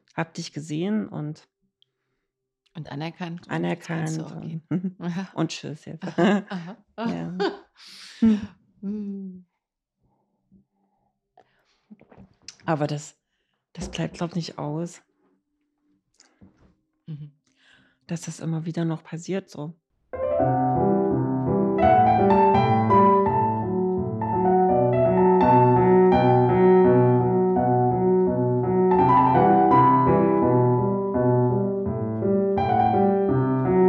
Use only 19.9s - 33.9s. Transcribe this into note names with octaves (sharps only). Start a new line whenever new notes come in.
C5
D5
E5
C3 F#5
E3 G3
C3
E3 G3
E5
A2 F#5
G5
G3
A5
A2 G5
G3 B5
A2 A5
F#3
A2
A5
F#3
F#5
B2 D5
E5
F#3
A5
B2 A5
F#3
B2 G5
F#3
B2
F#3
B2 F#5
F#3
B2
F#3
A5
C3 G5
B5
A5
G5
E3 G3 F#5
C3 B5
E3 G3
B2
G3
B2
G3
A2
G3
A2 G5
F#5
G5
G3
C3
F#3